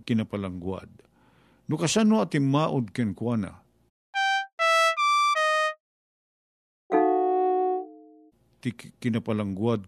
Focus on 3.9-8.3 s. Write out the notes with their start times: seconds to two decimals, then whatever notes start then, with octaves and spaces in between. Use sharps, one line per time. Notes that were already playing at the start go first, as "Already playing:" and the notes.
4.15 G5
4.60 E5
4.98 D6
5.36 D#5
6.92 D#4 F#4 A4 F5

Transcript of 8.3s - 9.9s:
ti kinapalangguad